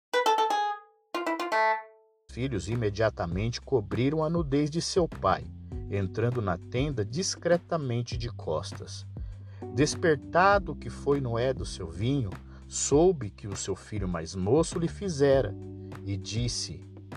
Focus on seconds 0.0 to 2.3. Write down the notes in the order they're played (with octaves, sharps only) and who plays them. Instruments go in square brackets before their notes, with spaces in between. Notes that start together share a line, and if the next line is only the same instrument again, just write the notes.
[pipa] B4
A4
A4
G#4
F4
E4
F4
A3